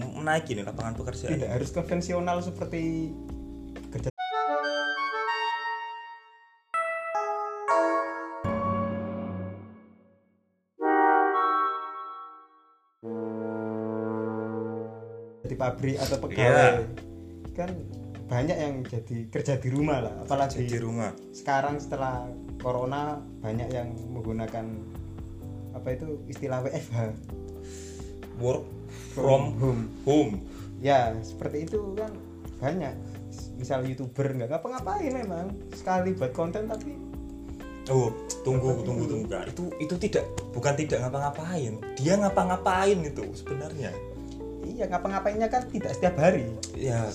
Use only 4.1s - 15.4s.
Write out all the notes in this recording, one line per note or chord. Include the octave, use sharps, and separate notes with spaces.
F#5
A4
D4
G6
C#6
A4
A#5
E5
G#4
E4 A#4 C#5
G2 F#3 A3 C#5 C#6
D#4 F#4 G4 A#4
C#6 E6
A2 A#4